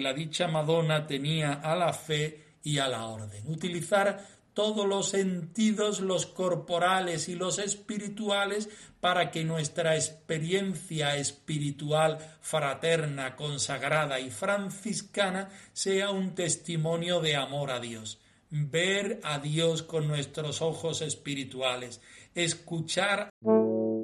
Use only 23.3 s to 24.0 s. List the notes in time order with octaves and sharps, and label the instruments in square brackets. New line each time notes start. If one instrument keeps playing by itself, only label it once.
[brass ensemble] A2 F#3 A3